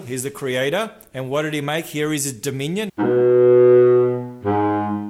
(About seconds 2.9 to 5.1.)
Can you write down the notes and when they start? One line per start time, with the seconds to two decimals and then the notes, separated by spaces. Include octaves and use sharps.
2.99 G#2
3.03 B2
4.44 G#2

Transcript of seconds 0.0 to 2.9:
He's the creator. And what did he make? Here is his dominion.